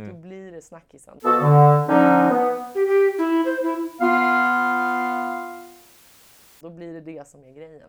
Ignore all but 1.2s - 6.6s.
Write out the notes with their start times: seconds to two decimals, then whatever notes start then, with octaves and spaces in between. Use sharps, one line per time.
1.25 B2 F3 B3 F#4 A4
1.42 D3
1.89 D3 F3 C#4 D#4
2.31 B3
2.75 G4
2.87 G4
3.18 E4
3.45 C5
3.63 E4
4.01 B3 F4 F5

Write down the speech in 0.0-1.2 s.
Mm. Då blir det snackisen.